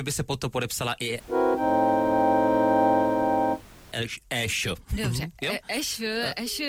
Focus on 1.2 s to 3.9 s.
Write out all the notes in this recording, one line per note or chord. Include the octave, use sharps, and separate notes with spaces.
C4 E4 F#4 A#4 B4
A2 C4 D#4 G5